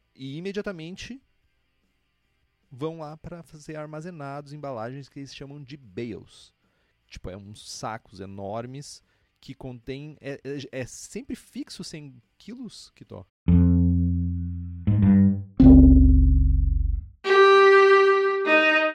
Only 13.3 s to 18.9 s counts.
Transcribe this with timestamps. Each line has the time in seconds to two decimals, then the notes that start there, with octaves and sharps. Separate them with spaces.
13.48 F2
14.87 G#2
15.02 G2
15.60 F#1 C#2 C4
17.25 G4
18.46 D#4